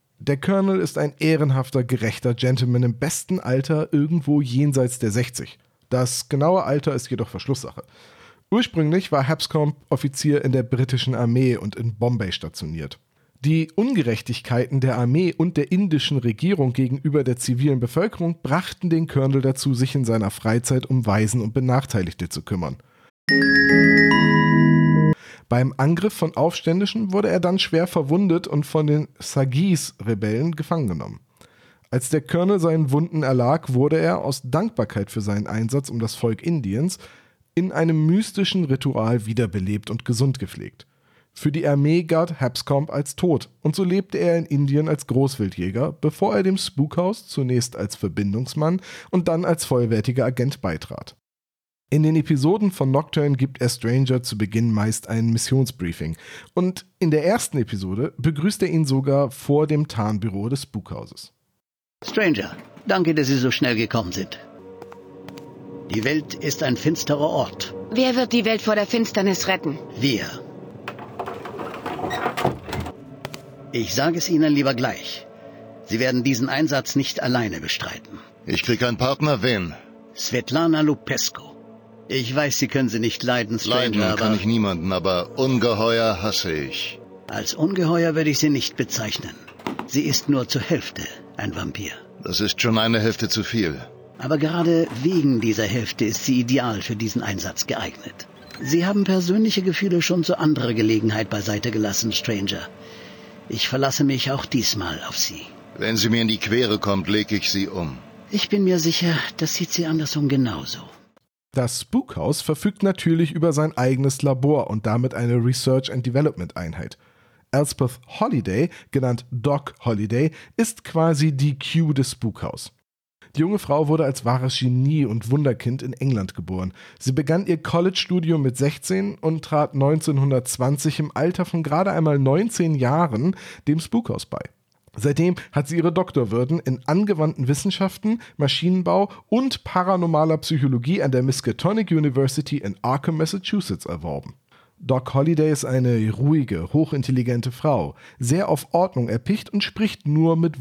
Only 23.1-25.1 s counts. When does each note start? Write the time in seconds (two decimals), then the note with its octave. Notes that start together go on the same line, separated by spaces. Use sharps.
23.28 E3 G#3 C#4 G#4 A#6
23.42 G#6
23.56 A#6
23.69 E3 G#3 C#4 G#4 B6
23.84 B6
23.97 A#6
24.11 D#3 G#3 B3 E4 B5
24.52 D#3 G#3 B3 E4
24.94 D#3 G#3 D#4 A#4